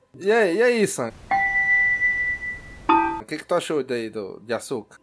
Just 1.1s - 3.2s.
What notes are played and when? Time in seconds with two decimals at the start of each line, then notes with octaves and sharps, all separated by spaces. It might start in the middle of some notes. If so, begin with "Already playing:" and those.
1.31 G5 B6
2.89 E4 G4 A5 D#6